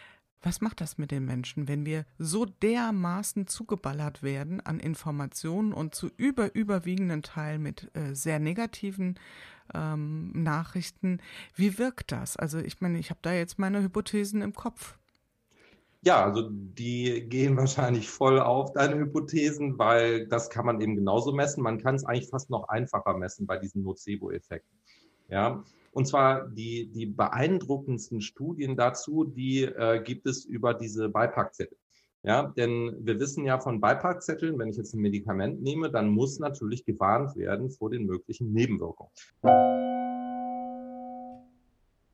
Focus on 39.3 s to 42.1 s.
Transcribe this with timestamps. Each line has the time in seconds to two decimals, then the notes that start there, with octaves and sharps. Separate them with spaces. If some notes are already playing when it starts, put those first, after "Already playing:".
39.43 B3 C5 D#5 F5 F#5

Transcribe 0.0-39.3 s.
Was macht das mit den Menschen, wenn wir so dermaßen zugeballert werden an Informationen und zu über überwiegenden Teil mit äh, sehr negativen ähm, Nachrichten? Wie wirkt das? Also ich meine, ich habe da jetzt meine Hypothesen im Kopf. Ja, also die gehen wahrscheinlich voll auf deine Hypothesen, weil das kann man eben genauso messen. Man kann es eigentlich fast noch einfacher messen bei diesen Nocebo-Effekten. Ja, und zwar die, die beeindruckendsten Studien dazu, die äh, gibt es über diese Beipackzettel. Ja, denn wir wissen ja von Beipackzetteln, wenn ich jetzt ein Medikament nehme, dann muss natürlich gewarnt werden vor den möglichen Nebenwirkungen.